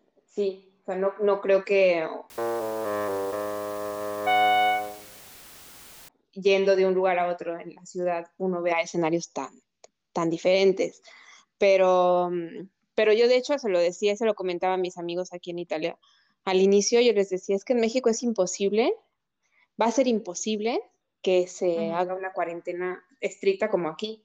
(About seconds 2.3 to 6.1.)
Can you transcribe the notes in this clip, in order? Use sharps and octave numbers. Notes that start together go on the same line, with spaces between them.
A#2
A2
G#2
G2
G#2
F#5